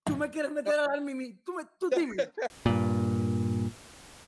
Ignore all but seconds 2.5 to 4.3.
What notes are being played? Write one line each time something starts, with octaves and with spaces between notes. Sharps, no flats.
G2 A#2